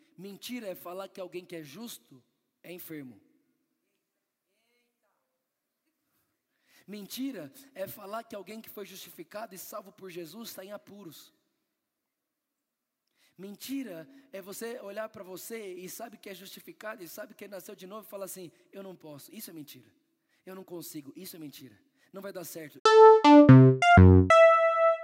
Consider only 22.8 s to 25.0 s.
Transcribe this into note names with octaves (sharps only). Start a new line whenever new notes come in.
A4
D4
C3
F5
F#2
E5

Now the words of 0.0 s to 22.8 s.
Mentira é falar que alguém que é justo é enfermo. Mentira é falar que alguém que foi justificado e salvo por Jesus está em apuros. Mentira é você olhar para você e sabe que é justificado e sabe que nasceu de novo e fala assim: eu não posso. Isso é mentira. Eu não consigo. Isso é mentira não vai dar certo.